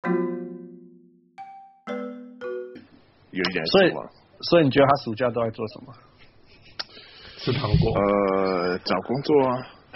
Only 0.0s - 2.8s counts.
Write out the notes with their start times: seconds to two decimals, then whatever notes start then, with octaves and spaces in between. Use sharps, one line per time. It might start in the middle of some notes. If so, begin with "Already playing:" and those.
0.04 F3 F#3 A3 B3 F4 F#4
1.38 G5
1.87 G#3 B3 B4 D5
2.41 F#4 B4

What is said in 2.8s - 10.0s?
有一点失望。所以你觉得他暑假都在做什么？吃糖果？呃，找工作啊。